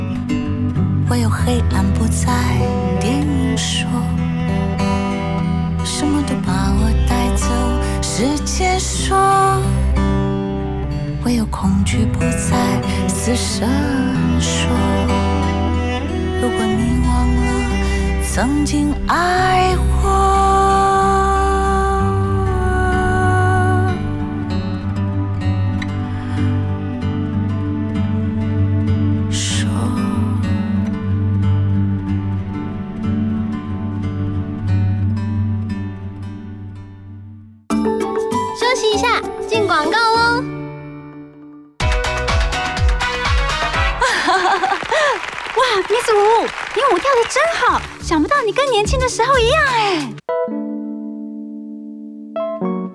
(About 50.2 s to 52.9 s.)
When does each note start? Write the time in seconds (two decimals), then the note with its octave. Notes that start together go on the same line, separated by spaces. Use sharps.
50.29 B4 E5 B5
50.48 A3 D4
52.36 E5 C6
52.61 F#3 A#3 C#6